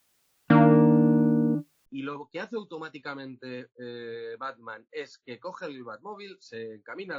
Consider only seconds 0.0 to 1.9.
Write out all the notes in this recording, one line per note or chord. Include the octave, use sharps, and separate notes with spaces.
D#3 A#3 D4